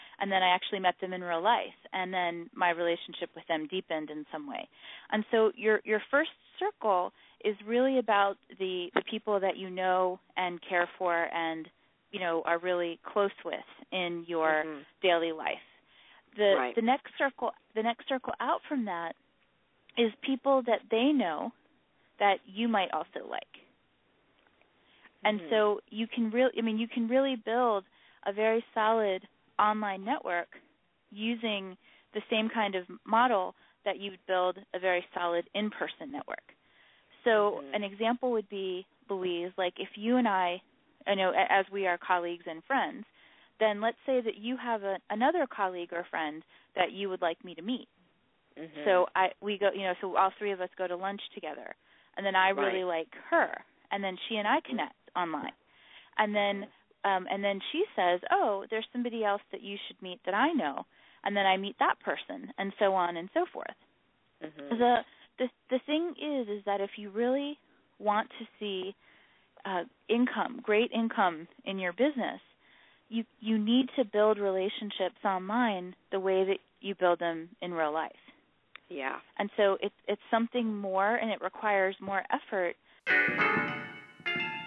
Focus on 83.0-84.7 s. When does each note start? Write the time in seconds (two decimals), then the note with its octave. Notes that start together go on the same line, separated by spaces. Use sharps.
83.07 D4 F#4 G#4 B4 C5
83.38 C#3 G3 G#3 D4 F4 A4
83.68 F#5
84.26 F4 G#4 F5
84.40 A5